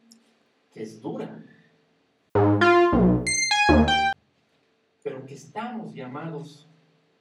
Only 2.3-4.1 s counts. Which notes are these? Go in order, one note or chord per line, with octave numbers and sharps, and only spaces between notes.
G#2
F4
B1
C7
G#5
D#2
G5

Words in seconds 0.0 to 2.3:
que es dura,